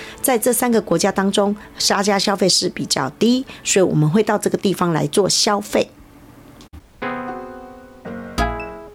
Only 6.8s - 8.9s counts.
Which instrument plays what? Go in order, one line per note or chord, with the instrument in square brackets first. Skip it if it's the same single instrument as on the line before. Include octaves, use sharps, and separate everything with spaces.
[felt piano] E2 C3 [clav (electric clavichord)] B3 C4 G#4
[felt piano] F#4
F#1 A#3 C5
[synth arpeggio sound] A#1 F5 G#5 [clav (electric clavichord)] E4 [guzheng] G#4
[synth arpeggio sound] E7